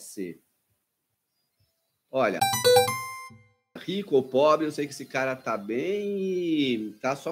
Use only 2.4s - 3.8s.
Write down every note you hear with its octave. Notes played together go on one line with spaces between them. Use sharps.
G5
B5
B4
G5
C6